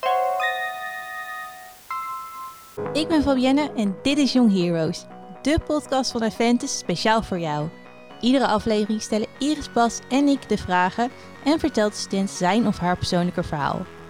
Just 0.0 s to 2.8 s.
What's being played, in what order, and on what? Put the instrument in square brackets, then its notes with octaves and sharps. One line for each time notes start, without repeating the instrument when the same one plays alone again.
[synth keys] C5 C#5 [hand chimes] E5 F#5
[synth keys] D#6 A6 A#6
[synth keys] C6 [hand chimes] E6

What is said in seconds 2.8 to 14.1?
ik ben Fabienne en dit is Young Heroes, de podcast van Aventus speciaal voor jou. Iedere aflevering stellen Iris Bas en ik de vragen en vertelt de student zijn of haar persoonlijke verhaal.